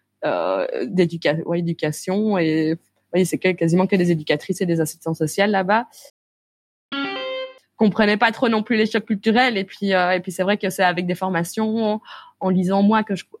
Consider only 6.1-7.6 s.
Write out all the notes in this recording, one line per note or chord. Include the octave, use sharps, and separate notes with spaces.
C#4
G4
C5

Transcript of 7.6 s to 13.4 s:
comprenais pas trop non plus les chocs culturels. Et puis euh, et puis c'est vrai que c'est avec des formations en, lisant moi que je